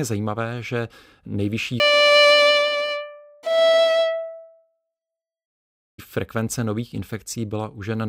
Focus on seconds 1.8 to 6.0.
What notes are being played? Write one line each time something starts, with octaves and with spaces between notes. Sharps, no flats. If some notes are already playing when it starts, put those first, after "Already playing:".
Already playing: D5
E5